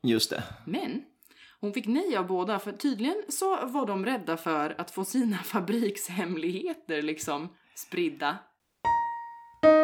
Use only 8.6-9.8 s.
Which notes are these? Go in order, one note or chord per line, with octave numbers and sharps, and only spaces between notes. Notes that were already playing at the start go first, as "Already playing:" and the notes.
A#5
D#4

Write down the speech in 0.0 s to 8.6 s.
just det. Men hon fick nej av båda, för tydligen så var de rädda för att få sina fabrikshemligheter liksom spridda.